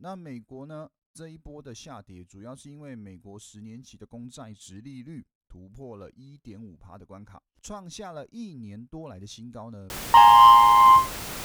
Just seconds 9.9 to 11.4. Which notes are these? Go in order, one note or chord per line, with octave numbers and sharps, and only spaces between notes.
G#5 A#5 C6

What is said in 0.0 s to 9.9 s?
那美国呢？这一波的下跌，主要是因为美国十年期的公债值利率突破了一点五趴的关卡，创下了一年多来的新高呢。